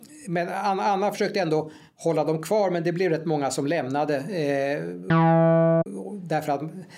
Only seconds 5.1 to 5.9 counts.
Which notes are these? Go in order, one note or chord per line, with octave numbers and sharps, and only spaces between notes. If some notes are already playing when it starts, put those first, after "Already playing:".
Already playing: E3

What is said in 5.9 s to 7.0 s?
därför att